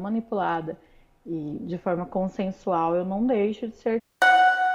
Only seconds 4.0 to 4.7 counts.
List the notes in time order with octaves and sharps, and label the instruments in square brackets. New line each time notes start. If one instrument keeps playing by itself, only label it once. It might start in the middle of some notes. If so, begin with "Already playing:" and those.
[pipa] F#5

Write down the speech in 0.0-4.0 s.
manipulada e de forma consensual, eu não deixo de ser